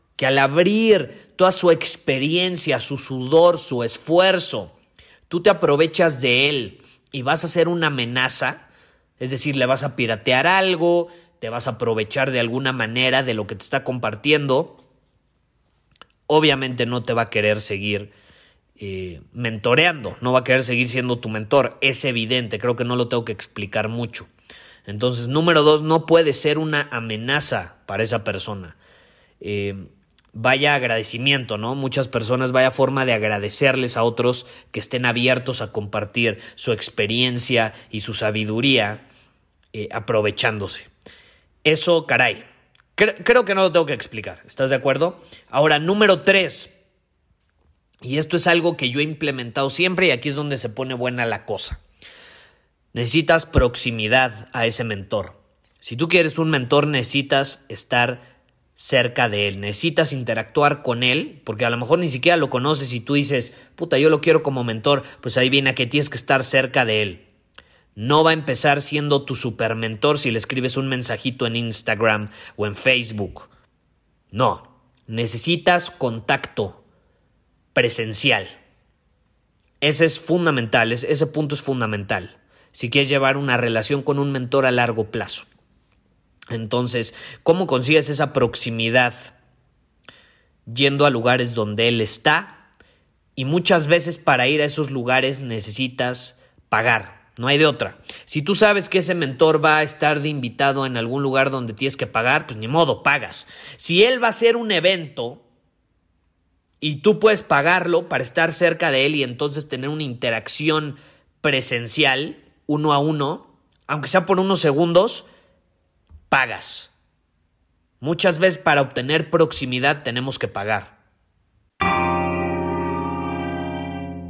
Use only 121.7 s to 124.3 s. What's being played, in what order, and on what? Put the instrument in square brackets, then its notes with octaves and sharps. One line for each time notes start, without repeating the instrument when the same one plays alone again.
[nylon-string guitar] F2 [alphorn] C#3 [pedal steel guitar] D#4 F4 D6 [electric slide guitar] G4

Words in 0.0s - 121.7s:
que al abrir toda su experiencia, su sudor, su esfuerzo, tú te aprovechas de él y vas a ser una amenaza, es decir, le vas a piratear algo, te vas a aprovechar de alguna manera de lo que te está compartiendo, obviamente no te va a querer seguir eh, mentoreando, no va a querer seguir siendo tu mentor, es evidente, creo que no lo tengo que explicar mucho. Entonces, número dos, no puede ser una amenaza para esa persona. Eh, vaya agradecimiento, ¿no? Muchas personas vaya forma de agradecerles a otros que estén abiertos a compartir su experiencia y su sabiduría eh, aprovechándose. Eso, caray, creo que no lo tengo que explicar, ¿estás de acuerdo? Ahora, número tres, y esto es algo que yo he implementado siempre y aquí es donde se pone buena la cosa. Necesitas proximidad a ese mentor. Si tú quieres un mentor, necesitas estar cerca de él, necesitas interactuar con él, porque a lo mejor ni siquiera lo conoces y tú dices, puta, yo lo quiero como mentor, pues ahí viene a que tienes que estar cerca de él. No va a empezar siendo tu super mentor si le escribes un mensajito en Instagram o en Facebook. No, necesitas contacto presencial. Ese es fundamental, ese punto es fundamental. Si quieres llevar una relación con un mentor a largo plazo. Entonces, ¿cómo consigues esa proximidad? Yendo a lugares donde Él está. Y muchas veces para ir a esos lugares necesitas pagar. No hay de otra. Si tú sabes que ese mentor va a estar de invitado en algún lugar donde tienes que pagar, pues ni modo, pagas. Si él va a hacer un evento y tú puedes pagarlo para estar cerca de él y entonces tener una interacción presencial, uno a uno, aunque sea por unos segundos, pagas. Muchas veces para obtener proximidad tenemos que pagar.